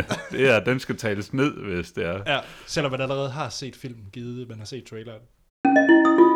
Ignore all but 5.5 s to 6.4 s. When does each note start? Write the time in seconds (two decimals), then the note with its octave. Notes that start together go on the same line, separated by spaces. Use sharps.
5.65 C#4
5.76 D#5
5.89 E4
6.05 D#6
6.18 F4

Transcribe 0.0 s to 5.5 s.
det er, den skal tales ned, hvis det er. Ja, selvom man allerede har set filmen, givet man har set traileren.